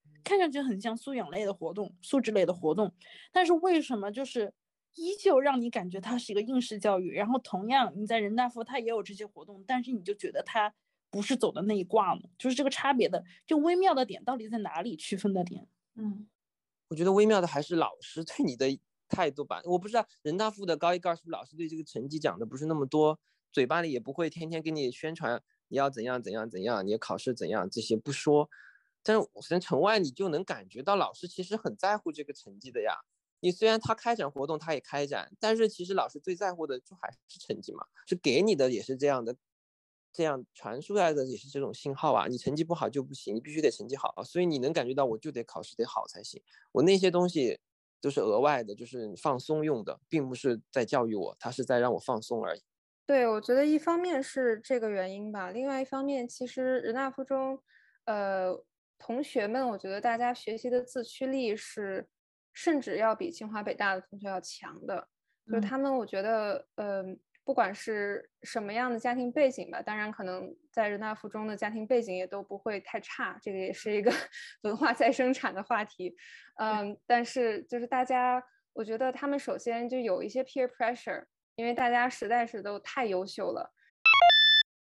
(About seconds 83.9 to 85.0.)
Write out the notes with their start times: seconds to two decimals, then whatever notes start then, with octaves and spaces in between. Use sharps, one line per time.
84.06 E6
84.14 C#6
84.22 F5
84.30 A6